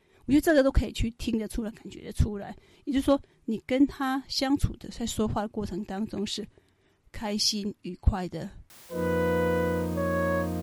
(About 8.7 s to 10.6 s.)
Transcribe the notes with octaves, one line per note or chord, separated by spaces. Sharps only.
F2 F3 A#3 D#4 B4
C#5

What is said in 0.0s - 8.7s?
我觉得这个都可以去听得出来，感觉得出来。也就是说，你跟他相处的，在说话的过程当中是开心愉快的，